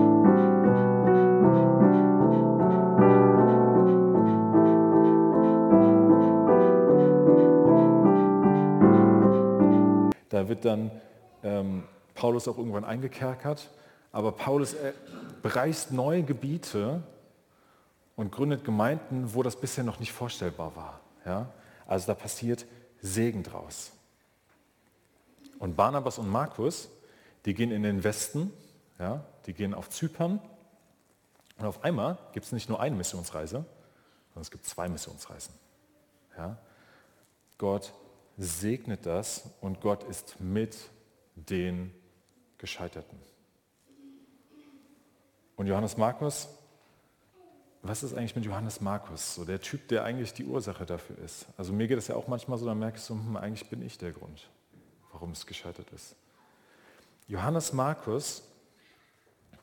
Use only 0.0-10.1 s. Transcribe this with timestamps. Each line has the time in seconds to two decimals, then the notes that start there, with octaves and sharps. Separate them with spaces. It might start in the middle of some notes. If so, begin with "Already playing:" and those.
Already playing: A2 E3 A3 D4
0.24 G3 C4 F#4
0.64 B2 G3 B3 F#4
1.03 F#3 B3 F#4
1.41 C3 E3 G3
1.80 G3 D4 F#4
2.20 C3 E3 A3
2.59 C3 F#3 A3
2.98 B2 G3 B3 D4 G4
3.35 B2 A3 C4 F#4
3.74 F#3 C4 F#4
4.14 A2 E3 A3
4.53 E3 A3 E4 G4
4.92 E3 A3 E4 G4
5.31 E3 A3 C4 E4
5.70 A2 G3 B3 E4
6.09 E3 A3 C4 E4
6.47 F#3 B3 E4 G4
6.87 D3 F#3 B3 F#4
7.26 E3 B3 D4 F#4
7.65 C3 E3 A3 E4
8.03 G3 D4 G4
8.42 D3 G3 D4 G4
8.81 A2 G3 C4 F#4
9.20 G3 C4 G4
9.59 A2 G3 D4